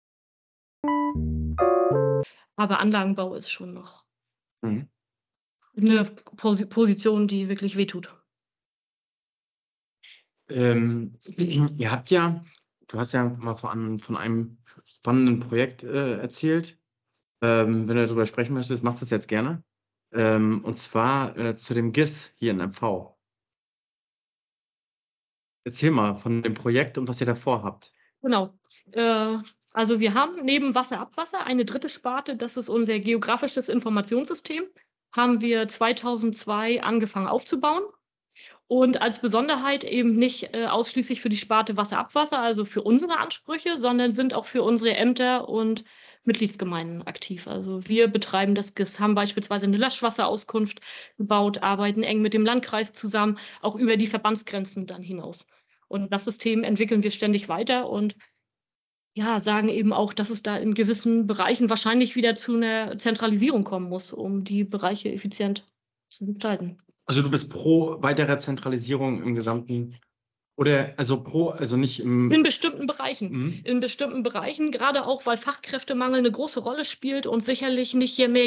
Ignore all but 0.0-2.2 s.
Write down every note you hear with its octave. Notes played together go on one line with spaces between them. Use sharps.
D4 B5
D#2
F4 F#4 C#5 D5 F5 D#6
C#3 A4 C5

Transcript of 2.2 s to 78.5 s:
Aber Anlagenbau ist schon noch Mhm. eine Posi Position, die wirklich wehtut. Ähm, ihr habt ja, du hast ja mal von, von einem spannenden Projekt äh, erzählt. Ähm, wenn du darüber sprechen möchtest, mach das jetzt gerne. Ähm, und zwar äh, zu dem GIS hier in MV. Erzähl mal von dem Projekt und was ihr davor habt. Genau. Äh, also wir haben neben Wasser, Abwasser eine dritte Sparte, das ist unser geografisches Informationssystem. Haben wir 2002 angefangen aufzubauen. Und als Besonderheit eben nicht äh, ausschließlich für die Sparte Wasser, Abwasser, also für unsere Ansprüche, sondern sind auch für unsere Ämter und Mitgliedsgemeinden aktiv. Also wir betreiben das GIS, haben beispielsweise eine Löschwasserauskunft gebaut, arbeiten eng mit dem Landkreis zusammen, auch über die Verbandsgrenzen dann hinaus. Und das System entwickeln wir ständig weiter und ja, sagen eben auch, dass es da in gewissen Bereichen wahrscheinlich wieder zu einer Zentralisierung kommen muss, um die Bereiche effizient zu gestalten. Also du bist pro weitere Zentralisierung im gesamten oder also pro, also nicht im. In bestimmten Bereichen. Mhm. In bestimmten Bereichen, gerade auch, weil Fachkräftemangel eine große Rolle spielt und sicherlich nicht mehr